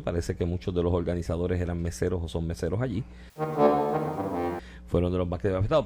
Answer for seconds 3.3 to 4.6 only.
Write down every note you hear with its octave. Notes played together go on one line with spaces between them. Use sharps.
D#2 D#3
D2 D3
D#2 D#3
F2
G2
F2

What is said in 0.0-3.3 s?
Parece que muchos de los organizadores eran meseros o son meseros allí.